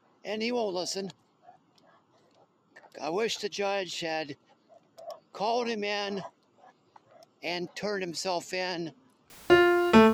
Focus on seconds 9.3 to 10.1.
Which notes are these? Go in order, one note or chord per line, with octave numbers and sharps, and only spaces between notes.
F4
A3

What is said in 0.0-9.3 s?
and he won't listen. I wish the judge had called him in and turned himself in